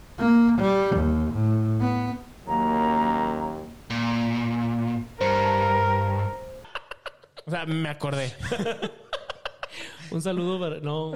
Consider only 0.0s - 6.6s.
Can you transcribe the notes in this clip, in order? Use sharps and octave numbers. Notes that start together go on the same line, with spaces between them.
A#3
G3
D#2
A2
B3
D#2 F#3 A#3 C#4 A#5
A#2
G2 A#4 C5